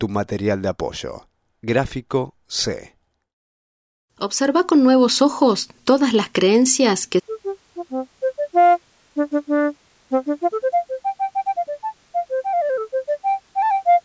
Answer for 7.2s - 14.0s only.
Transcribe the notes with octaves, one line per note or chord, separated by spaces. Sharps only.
A4
G4
F4
C4
C5
D5
F4
D4
D4
D4
C4
D4
F4
A4
C5
F5
C5
G5
G5
G5
G5
F5
D5
A5
F5
C5
G5
F5
D5
C5
A4
C5
D5
G5
G5
A5
G5
F5